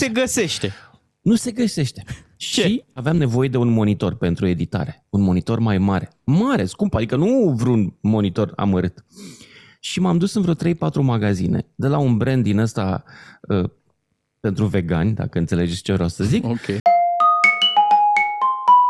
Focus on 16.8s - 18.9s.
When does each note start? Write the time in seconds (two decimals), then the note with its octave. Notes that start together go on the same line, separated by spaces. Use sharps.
16.86 F5
17.20 D#6
17.44 C#7
17.62 F#7
17.77 G#5
17.91 G#5
18.17 C#7
18.42 C6
18.68 B5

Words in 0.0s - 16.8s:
se găsește. Nu se găsește. Ce? Și aveam nevoie de un monitor pentru editare. Un monitor mai mare. Mare, scump, adică nu vreun monitor amărât. Și m-am dus în vreo 3-4 magazine, de la un brand din ăsta uh, pentru vegani, dacă înțelegeți ce vreau să zic. Ok.